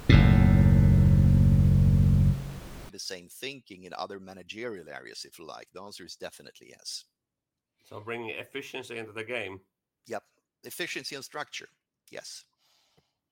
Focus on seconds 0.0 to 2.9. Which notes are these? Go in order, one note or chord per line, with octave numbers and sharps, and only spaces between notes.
F#1 D#2 A2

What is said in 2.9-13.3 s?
the same thinking in other managerial areas, if you like? The answer is definitely yes. So bringing efficiency into the game. Yep, efficiency and structure. Yes.